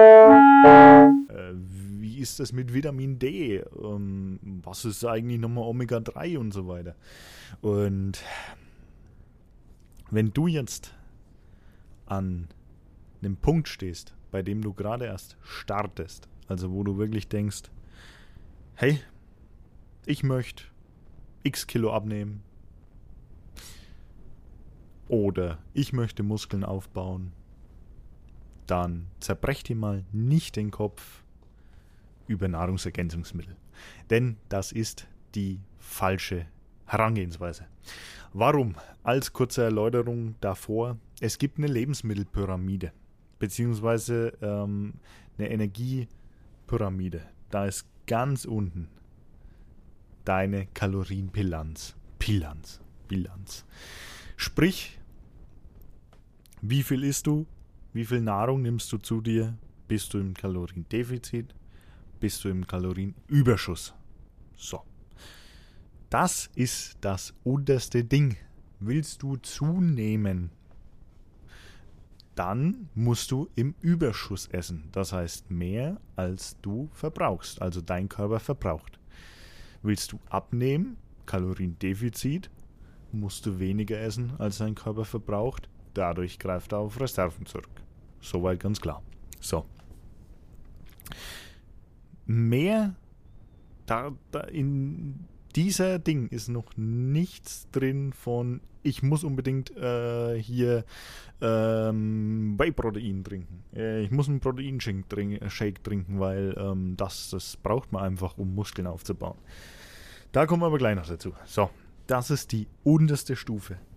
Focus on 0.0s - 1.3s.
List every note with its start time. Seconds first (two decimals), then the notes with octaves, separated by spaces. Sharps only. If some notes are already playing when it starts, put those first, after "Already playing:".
Already playing: A3
0.24 C#4
0.64 D3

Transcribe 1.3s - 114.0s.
Äh, wie ist das mit Vitamin D? Ähm, was ist eigentlich nochmal Omega-3 und so weiter? Und wenn du jetzt an einem Punkt stehst, bei dem du gerade erst startest, also wo du wirklich denkst, hey, ich möchte x Kilo abnehmen oder ich möchte Muskeln aufbauen dann zerbrecht ihr mal nicht den Kopf über Nahrungsergänzungsmittel. Denn das ist die falsche Herangehensweise. Warum? Als kurze Erläuterung davor, es gibt eine Lebensmittelpyramide, beziehungsweise ähm, eine Energiepyramide. Da ist ganz unten deine Kalorienbilanz. Bilanz. Bilanz. Sprich, wie viel isst du, wie viel Nahrung nimmst du zu dir? Bist du im Kaloriendefizit? Bist du im Kalorienüberschuss? So. Das ist das unterste Ding. Willst du zunehmen? Dann musst du im Überschuss essen. Das heißt mehr, als du verbrauchst, also dein Körper verbraucht. Willst du abnehmen? Kaloriendefizit? Musst du weniger essen, als dein Körper verbraucht. Dadurch greift er auf Reserven zurück. Soweit ganz klar. So. Mehr da, da in dieser Ding ist noch nichts drin von ich muss unbedingt äh, hier ähm, Whey-Protein trinken. Äh, ich muss einen Proteinshake trinken, trinken, weil ähm, das, das braucht man einfach, um Muskeln aufzubauen. Da kommen wir aber gleich noch dazu. So, das ist die unterste Stufe.